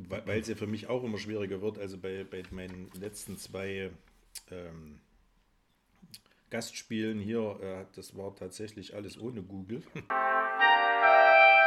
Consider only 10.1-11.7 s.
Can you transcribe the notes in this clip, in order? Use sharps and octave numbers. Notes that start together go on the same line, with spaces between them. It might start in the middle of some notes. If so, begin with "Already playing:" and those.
Already playing: A3 C4 G4
A#3 D4 G4 G5 A#5
E5 G5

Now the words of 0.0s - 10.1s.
weil weil es ja für mich auch immer schwieriger wird, also bei, bei meinen letzten zwei ähm, Gastspielen hier, äh, das war tatsächlich alles ohne Google.